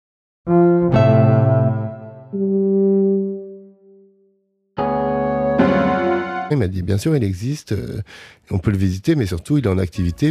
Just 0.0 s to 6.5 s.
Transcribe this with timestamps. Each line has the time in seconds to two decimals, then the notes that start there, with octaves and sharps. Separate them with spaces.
0.47 F3
0.92 A2 C3 A3 E5
2.34 G3
4.78 D2 B3 G#4 C#5
5.58 F#2 G3 C4 F4 F#5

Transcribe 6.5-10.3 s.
Il m'a dit bien sûr, il existe. euh, on peut le visiter, mais surtout, il est en activité.